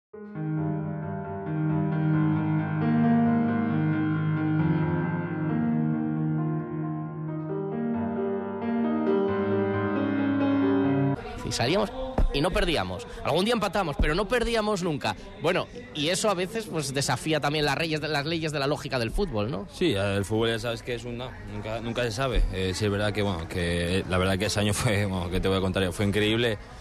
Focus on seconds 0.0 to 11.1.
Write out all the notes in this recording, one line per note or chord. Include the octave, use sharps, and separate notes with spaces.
G#3
D#3
G2
G2
G2
G2
D#3
G2
D#3
G#2
D#3
D#3
A#3
A#3
G#2
G#2
D#3
D#3
D#3
D#3
F2
F2
F2
D#3
A#3
D#3
D#3
D#3
F4
D#3
F4
D#3
D#4
G3
A#3
G2
G3
G3
A#3
D#4
G3
G#2
G3
G#2
C#4
C#4
C#4
G3
C#3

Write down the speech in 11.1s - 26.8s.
Y salíamos y no perdíamos. Algún día empatamos, pero no perdíamos nunca. Bueno, y eso a veces pues desafía también las, reyes, las leyes de la lógica del fútbol, ¿no? Sí, el fútbol ya sabes que es un no, nunca, nunca se sabe. Eh, sí es verdad que bueno, que la verdad que ese año fue, bueno, que te voy a contar, fue increíble.